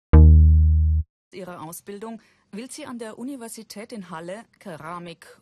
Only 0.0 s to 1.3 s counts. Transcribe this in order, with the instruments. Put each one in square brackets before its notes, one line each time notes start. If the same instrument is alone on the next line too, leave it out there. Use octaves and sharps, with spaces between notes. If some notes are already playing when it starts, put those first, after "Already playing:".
[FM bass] D#2